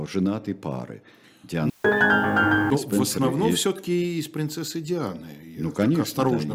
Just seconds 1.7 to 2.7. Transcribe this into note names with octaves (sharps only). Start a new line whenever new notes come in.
G#3 G#6
A6
G#1 F#6 G#6
F6 G6
G#1
F6 G6
G#2
G6